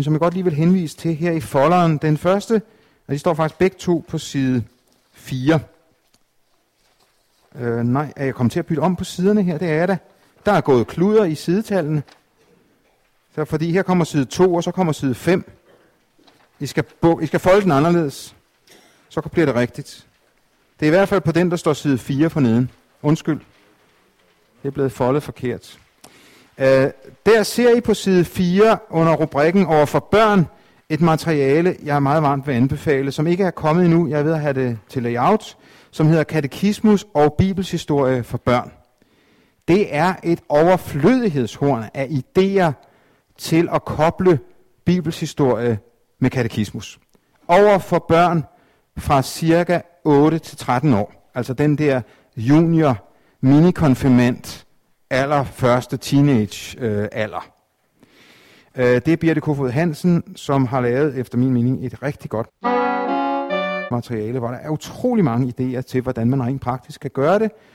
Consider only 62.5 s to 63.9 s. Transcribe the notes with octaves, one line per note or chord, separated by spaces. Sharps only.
G3 B3 C#4
C#4 F4 G4
F#3 D5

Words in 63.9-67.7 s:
materiale, hvor der er utrolig mange idéer til, hvordan man rent praktisk kan gøre det,